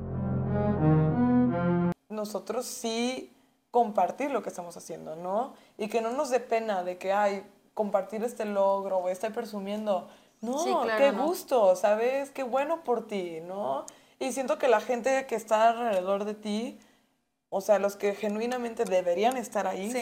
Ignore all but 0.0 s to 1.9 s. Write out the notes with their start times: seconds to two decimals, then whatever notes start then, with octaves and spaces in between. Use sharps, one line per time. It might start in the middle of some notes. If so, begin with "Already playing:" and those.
Already playing: F1 F2 C3
0.12 G3
0.46 G#3
0.81 D#3
1.14 B3
1.49 F3